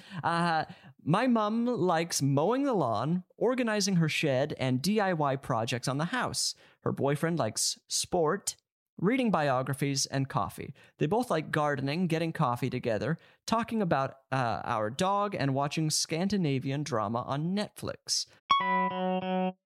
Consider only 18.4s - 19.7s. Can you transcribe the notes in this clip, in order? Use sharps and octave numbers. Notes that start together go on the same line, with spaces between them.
C#6
F#3 B5
F#3
F#3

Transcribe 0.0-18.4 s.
Uh, my mom likes mowing the lawn, organizing her shed, and DIY projects on the house. Her boyfriend likes sport, reading biographies, and coffee. They both like gardening, getting coffee together, talking about uh, our dog, and watching Scandinavian drama on Netflix.